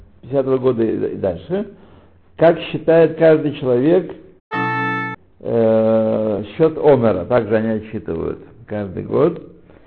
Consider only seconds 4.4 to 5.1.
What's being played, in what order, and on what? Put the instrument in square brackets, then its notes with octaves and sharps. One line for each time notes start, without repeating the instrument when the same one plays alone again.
[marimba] B2 F#3 C#4 E4 [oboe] A4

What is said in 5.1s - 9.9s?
э, счет Омера, также они отсчитывают каждый год.